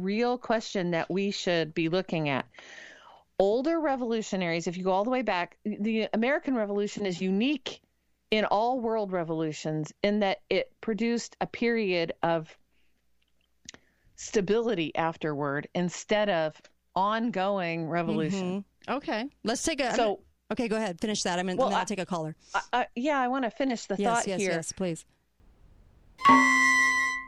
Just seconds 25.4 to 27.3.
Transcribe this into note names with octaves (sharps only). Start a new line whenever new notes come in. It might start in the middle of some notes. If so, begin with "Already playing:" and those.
C4 C6 C#6 B6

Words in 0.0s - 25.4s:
real question that we should be looking at. Older revolutionaries, if you go all the way back, the American Revolution is unique in all world revolutions in that it produced a period of stability afterward instead of ongoing revolution. Mhm. Okay. Let's take a. So- okay, go ahead. Finish that. I'm gonna, Well, I'm take a caller. I, I, yeah, I want to finish the yes, thought yes, here. yes, please.